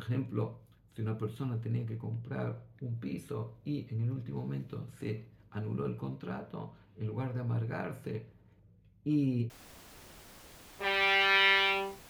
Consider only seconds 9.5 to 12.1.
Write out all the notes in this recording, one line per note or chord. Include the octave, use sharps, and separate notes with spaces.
G3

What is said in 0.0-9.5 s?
ejemplo, si una persona tenía que comprar un piso y en el último momento se anuló el contrato, en lugar de amargarse y